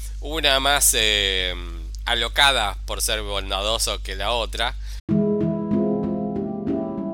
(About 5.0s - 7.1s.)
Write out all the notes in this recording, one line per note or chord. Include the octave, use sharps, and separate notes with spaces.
E3 G#3 E4
E3 G#3 E4
G#3 C4 F4
G#3 C4 F4
A#3 C#4 E4 G4
A#3 C#4 E4 G4
G3 C#4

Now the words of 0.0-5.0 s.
una más eh, alocada por ser bondadoso que la otra.